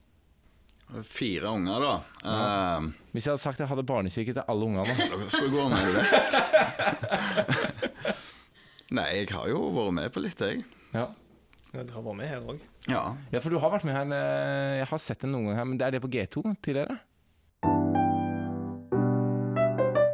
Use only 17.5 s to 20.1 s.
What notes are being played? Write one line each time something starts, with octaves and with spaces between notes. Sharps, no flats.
G2 E3 B3 D4 A5
G5
B2 G3 D4
E5
C5
D5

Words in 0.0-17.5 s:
Fire unger, da. Eh, Hvis jeg hadde sagt jeg hadde barnekirke til alle ungene skulle gå med det. Nei, jeg har jo vært med på litt, jeg. ja. Ja, du har vært med her òg. Ja. ja, for du har vært med her Jeg har sett det noen ganger her, men det er det på G2 tidligere?